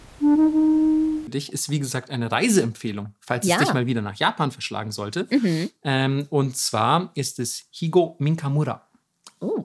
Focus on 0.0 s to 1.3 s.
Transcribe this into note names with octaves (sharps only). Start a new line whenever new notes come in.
D4
D#4
D#4